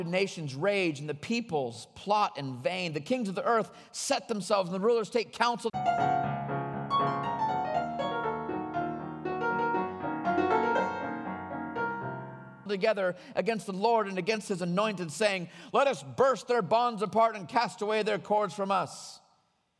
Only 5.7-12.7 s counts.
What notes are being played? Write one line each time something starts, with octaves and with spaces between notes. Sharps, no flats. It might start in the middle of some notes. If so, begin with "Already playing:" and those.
C#2 F#5
F5
C#3 F3 F#5
C#2
C#3 F3
C#2
C#6
C#3 F3
C6
C#2 A#5
A5
C#3 F3 F#5
D#5
D#2 F5
D#3 F#3 C#5
A#4
D#2 A4
D#3 F#3 F#4
D#2 F4
D#3 F#3
D#2 F#4
A#4
D#3 F#3
A#4
F#2 F#4
D#3 A#3 C#4
F#2 F4
F#4
D#3 A#3 C#4 A4
A#4
F#2 C5
D#3 A#3 C#4
F#2
D#3 A#3 C#4
C2 A#4
C3 F3